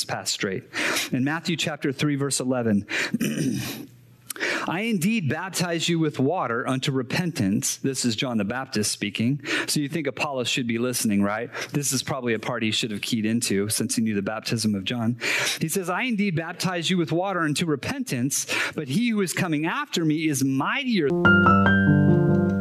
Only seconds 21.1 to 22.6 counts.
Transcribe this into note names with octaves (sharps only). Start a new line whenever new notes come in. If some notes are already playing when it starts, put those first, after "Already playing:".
Already playing: F3
G2 F6
G2 E6
G2 G6
D3
F3
G2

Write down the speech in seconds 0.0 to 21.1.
path straight. In Matthew chapter 3, verse 11, I indeed baptize you with water unto repentance. This is John the Baptist speaking. So you think Apollos should be listening, right? This is probably a part he should have keyed into since he knew the baptism of John. He says, I indeed baptize you with water unto repentance, but he who is coming after me is mightier